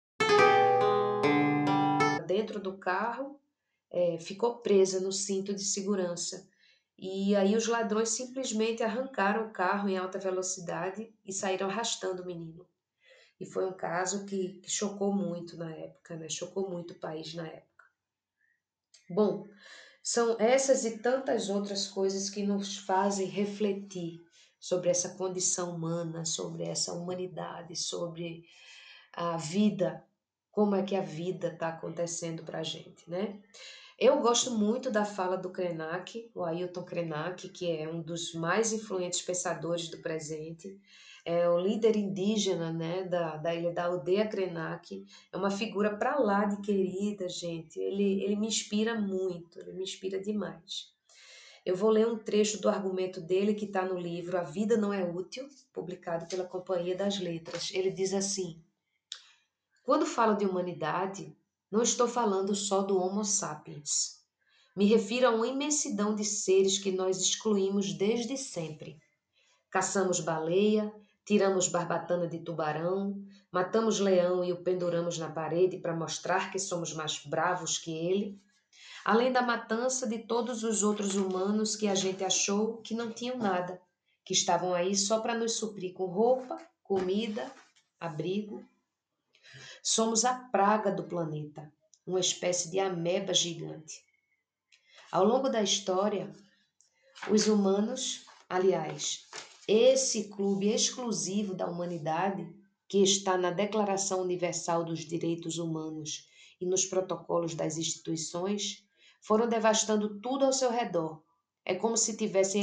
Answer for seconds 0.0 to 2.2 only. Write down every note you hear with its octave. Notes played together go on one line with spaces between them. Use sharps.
A4
G#4
B2 G4
G#3
D3
G3
A4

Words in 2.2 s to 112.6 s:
dentro do carro é, ficou presa no cinto de segurança e aí os ladrões simplesmente arrancaram o carro em alta velocidade e saíram arrastando o menino. E foi um caso que, que chocou muito na época, né? Chocou muito o país na época. Bom, São essas e tantas outras coisas que nos fazem refletir sobre essa condição humana, sobre essa humanidade, sobre a vida, como é que a vida está acontecendo para a gente, né? Eu gosto muito da fala do Krenak, o Ailton Krenak, que é um dos mais influentes pensadores do presente, é o líder indígena né, da, da ilha da aldeia Krenak, é uma figura para lá de querida, gente. Ele, ele me inspira muito, ele me inspira demais. Eu vou ler um trecho do argumento dele que está no livro A Vida Não é Útil, publicado pela Companhia das Letras. Ele diz assim: Quando falo de humanidade, não estou falando só do Homo sapiens. Me refiro a uma imensidão de seres que nós excluímos desde sempre. Caçamos baleia, tiramos barbatana de tubarão, matamos leão e o penduramos na parede para mostrar que somos mais bravos que ele além da matança de todos os outros humanos que a gente achou que não tinham nada, que estavam aí só para nos suprir com roupa, comida, abrigo. Somos a praga do planeta, uma espécie de ameba gigante. Ao longo da história, os humanos, aliás, esse clube exclusivo da humanidade, que está na Declaração Universal dos Direitos Humanos e nos protocolos das instituições, foram devastando tudo ao seu redor. É como se tivessem